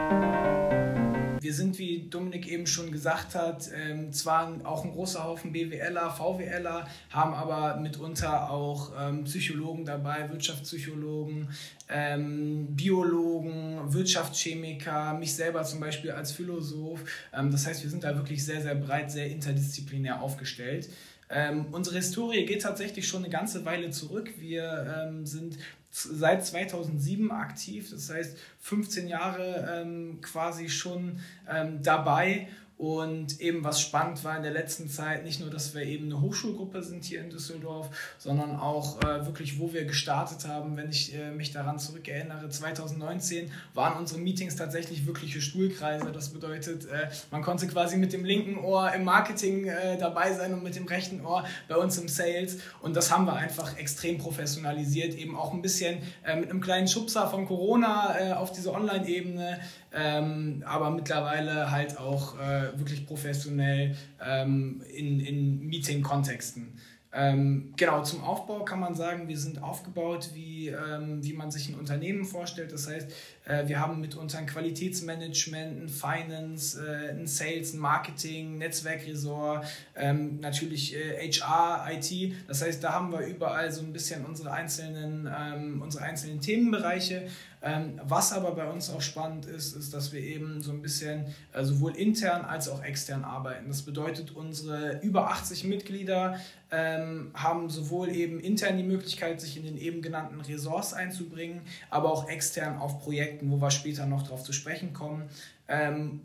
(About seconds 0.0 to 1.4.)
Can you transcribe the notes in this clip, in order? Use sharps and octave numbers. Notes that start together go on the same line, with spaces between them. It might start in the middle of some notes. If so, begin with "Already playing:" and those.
Already playing: D#3
G3
F3
D#3
D3
C3
A#2
C3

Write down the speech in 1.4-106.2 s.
wir sind, wie Dominik eben schon gesagt hat, ähm, zwar auch ein großer Haufen BWLer, VWLer, haben aber mitunter auch ähm, Psychologen dabei, Wirtschaftspsychologen, ähm, Biologen, Wirtschaftschemiker, mich selber zum Beispiel als Philosoph. Ähm, das heißt, wir sind da wirklich sehr, sehr breit, sehr interdisziplinär aufgestellt. Ähm, unsere Historie geht tatsächlich schon eine ganze Weile zurück. Wir ähm, sind seit 2007 aktiv, das heißt 15 Jahre ähm, quasi schon ähm, dabei und eben was spannend war in der letzten Zeit, nicht nur, dass wir eben eine Hochschulgruppe sind hier in Düsseldorf, sondern auch äh, wirklich, wo wir gestartet haben. Wenn ich äh, mich daran zurückerinnere, 2019 waren unsere Meetings tatsächlich wirkliche Stuhlkreise. Das bedeutet, äh, man konnte quasi mit dem linken Ohr im Marketing äh, dabei sein und mit dem rechten Ohr bei uns im Sales. Und das haben wir einfach extrem professionalisiert, eben auch ein bisschen äh, mit einem kleinen Schubser von Corona äh, auf diese Online-Ebene ähm, aber mittlerweile halt auch äh, wirklich professionell ähm, in, in Meeting-Kontexten. Ähm, genau, zum Aufbau kann man sagen, wir sind aufgebaut, wie, ähm, wie man sich ein Unternehmen vorstellt. Das heißt, äh, wir haben mitunter ein Qualitätsmanagement, ein Finance, äh, ein Sales, ein Marketing, Netzwerkresort, ähm, natürlich äh, HR, IT. Das heißt, da haben wir überall so ein bisschen unsere einzelnen, ähm, unsere einzelnen Themenbereiche. Ähm, was aber bei uns auch spannend ist, ist, dass wir eben so ein bisschen äh, sowohl intern als auch extern arbeiten. Das bedeutet, unsere über 80 Mitglieder ähm, haben sowohl eben intern die Möglichkeit, sich in den eben genannten Ressorts einzubringen, aber auch extern auf Projekten, wo wir später noch darauf zu sprechen kommen. Ähm,